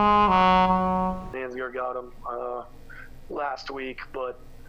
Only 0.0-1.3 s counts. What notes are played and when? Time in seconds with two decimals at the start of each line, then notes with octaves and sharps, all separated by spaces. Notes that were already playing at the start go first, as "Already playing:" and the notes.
Already playing: G#3
0.28 F#3
0.68 F#3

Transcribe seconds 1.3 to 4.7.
Ansgar got them uh, last week, but